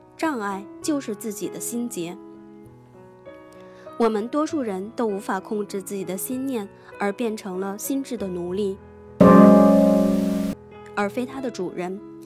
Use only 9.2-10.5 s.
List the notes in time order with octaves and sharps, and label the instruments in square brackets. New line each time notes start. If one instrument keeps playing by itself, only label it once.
[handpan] F#3 G#3 C#4 C5 D5 D#5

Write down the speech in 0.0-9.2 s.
障碍就是自己的心结。我们多数人都无法控制自己的心念，而变成了心智的奴隶，